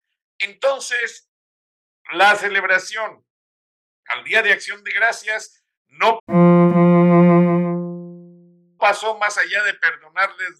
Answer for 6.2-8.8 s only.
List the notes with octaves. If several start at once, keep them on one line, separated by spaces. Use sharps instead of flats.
F3
F3